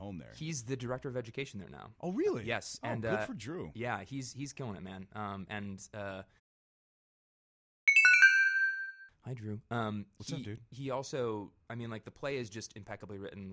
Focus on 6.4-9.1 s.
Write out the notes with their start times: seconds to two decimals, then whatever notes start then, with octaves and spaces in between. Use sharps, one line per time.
7.88 C#7
7.96 E7
8.05 F#6
8.14 D7
8.22 G6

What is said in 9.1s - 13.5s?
hi, Drew. Um, What's he, up, dude? He also, I mean, like the play is just impeccably written.